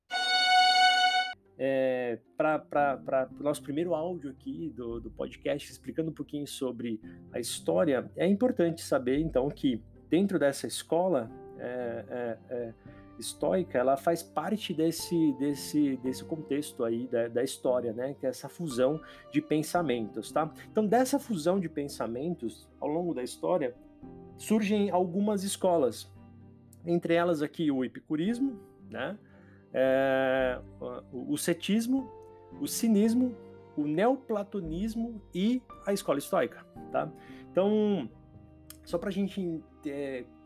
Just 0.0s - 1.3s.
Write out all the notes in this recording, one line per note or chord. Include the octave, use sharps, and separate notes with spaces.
F#5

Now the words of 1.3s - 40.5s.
é, para o nosso primeiro áudio aqui do, do podcast, explicando um pouquinho sobre a história, é importante saber, então, que dentro dessa escola é, é, é, estoica, ela faz parte desse, desse, desse contexto aí da, da história, né? Que é essa fusão de pensamentos, tá? Então, dessa fusão de pensamentos, ao longo da história, surgem algumas escolas. Entre elas aqui o epicurismo, né? É, o, o cetismo, o cinismo, o neoplatonismo e a escola estoica, tá? Então, só para a gente é,